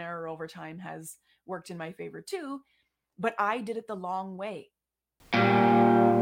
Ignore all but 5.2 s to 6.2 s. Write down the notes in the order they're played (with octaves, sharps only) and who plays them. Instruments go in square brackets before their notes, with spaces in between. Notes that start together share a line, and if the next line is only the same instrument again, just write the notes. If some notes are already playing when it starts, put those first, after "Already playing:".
[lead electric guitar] A#2 G3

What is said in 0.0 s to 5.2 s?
error over time has worked in my favor too. But I did it the long way.